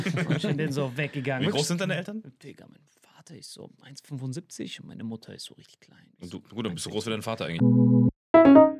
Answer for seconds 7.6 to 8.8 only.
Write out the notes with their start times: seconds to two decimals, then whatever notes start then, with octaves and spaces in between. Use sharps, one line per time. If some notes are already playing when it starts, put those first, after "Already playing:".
Already playing: B2 G#3 B3
8.34 E4
8.45 C#4
8.55 D#4